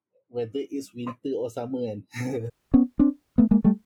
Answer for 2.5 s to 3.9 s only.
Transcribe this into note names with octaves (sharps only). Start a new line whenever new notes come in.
B3 C#4
C4 D4
A3 B3
G#3 A#3
G3 A3